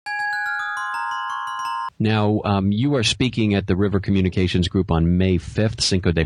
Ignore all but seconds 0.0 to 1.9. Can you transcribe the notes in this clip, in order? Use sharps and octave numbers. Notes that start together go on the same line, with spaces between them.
G#5 G#6
G#5 G#6
F#6
F6
D#6
C6
A#5
C6
C#6
C6
C6
A#5